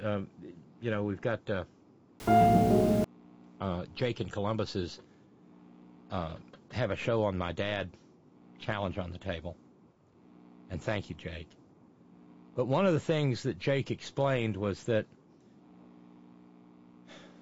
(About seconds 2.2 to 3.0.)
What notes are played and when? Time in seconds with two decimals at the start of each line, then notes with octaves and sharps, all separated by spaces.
2.27 A2 F5
2.41 B1
2.55 B1
2.70 G#3
2.84 A2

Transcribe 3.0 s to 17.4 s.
uh, Jake and Columbus's uh, have a show on my dad challenge on the table. And thank you, Jake. But one of the things that Jake explained was that